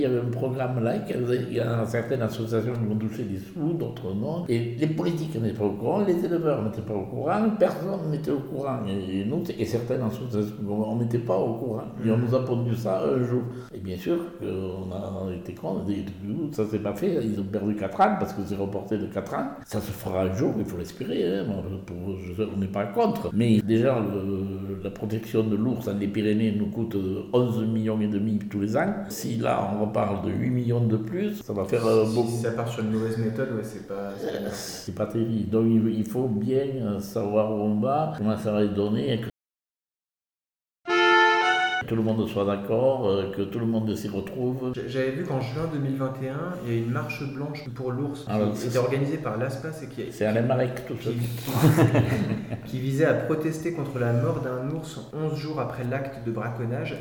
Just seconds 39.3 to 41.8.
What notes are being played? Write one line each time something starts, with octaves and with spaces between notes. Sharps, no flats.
F4 A4
F#5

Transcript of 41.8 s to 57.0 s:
tout le monde soit d'accord, euh, que tout le monde s'y retrouve. J'avais vu qu'en juin 2021, il y a une marche blanche pour l'ours ah, qui était organisée par l'ASPAS et qui. C'est Alain Marek qui visait à protester contre la mort d'un ours 11 jours après l'acte de braconnage